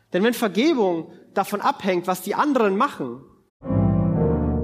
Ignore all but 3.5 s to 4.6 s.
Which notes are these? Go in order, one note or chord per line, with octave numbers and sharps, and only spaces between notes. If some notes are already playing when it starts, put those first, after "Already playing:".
A#1 G#2 E3 G3 C4 C#4
D#2 B2 D3 F3 A3 A#3